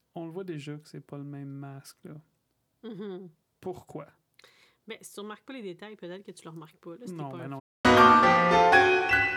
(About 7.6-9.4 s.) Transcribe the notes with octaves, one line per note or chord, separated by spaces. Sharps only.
B2 A#3 B3 D#4 F#4 B4
A5 C#6 D6 F6 G6
F3 G4
F4 A4
F#4 G5 G#6 D#7
F#6 B6 E7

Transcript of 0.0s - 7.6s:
on le voit déjà que c'est pas le même masque, là. Mhm. Pourquoi? Ben, si tu remarques pas les détails, peut-être que tu le remarques pas. Là, si non, pas mais un non.